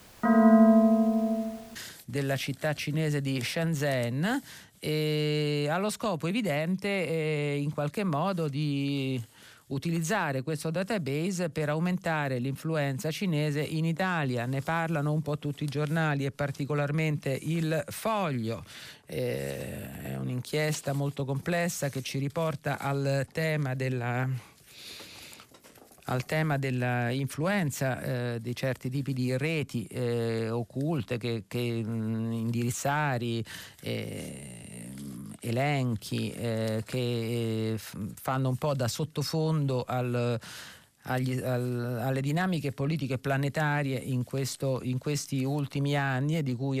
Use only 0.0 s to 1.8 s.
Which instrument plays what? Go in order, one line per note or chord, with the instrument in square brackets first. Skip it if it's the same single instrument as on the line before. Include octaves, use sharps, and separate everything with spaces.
[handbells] A3 A#3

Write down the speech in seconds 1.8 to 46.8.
della città cinese di Shenzhen, eh, allo scopo evidente eh, in qualche modo di utilizzare questo database per aumentare l'influenza cinese in Italia. Ne parlano un po' tutti i giornali e particolarmente il Foglio. Eh, è un'inchiesta molto complessa che ci riporta al tema della al tema dell'influenza eh, di certi tipi di reti eh, occulte che, che mh, indirizzari eh, elenchi eh, che fanno un po' da sottofondo al agli, al, alle dinamiche politiche planetarie in, questo, in, questi ultimi anni e di cui